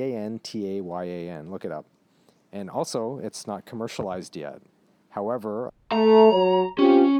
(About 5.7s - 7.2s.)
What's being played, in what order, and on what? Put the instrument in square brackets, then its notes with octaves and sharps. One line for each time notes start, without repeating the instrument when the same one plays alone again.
[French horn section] A3 [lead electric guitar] A#5
[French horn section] F#3 C#5
[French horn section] C4 F4 G4 [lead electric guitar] C#4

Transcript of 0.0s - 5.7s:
A N T A Y A N. Look it up. And also, it's not commercialized yet. However,